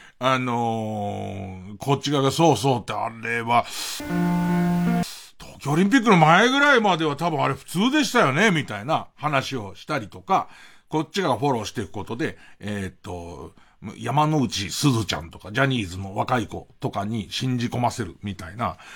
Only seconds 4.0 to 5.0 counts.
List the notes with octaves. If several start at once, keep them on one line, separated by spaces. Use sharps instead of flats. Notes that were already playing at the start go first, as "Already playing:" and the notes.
Already playing: D4
F3
F3
A#3